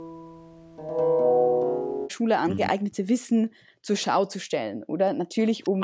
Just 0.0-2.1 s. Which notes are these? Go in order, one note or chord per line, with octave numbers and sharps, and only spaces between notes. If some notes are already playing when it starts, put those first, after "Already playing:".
Already playing: E3
D#3
E3
D#3
B2
C#3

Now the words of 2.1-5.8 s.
Schule mhm. angeeignete mhm. Wissen zur Schau zu stellen, oder? Natürlich um.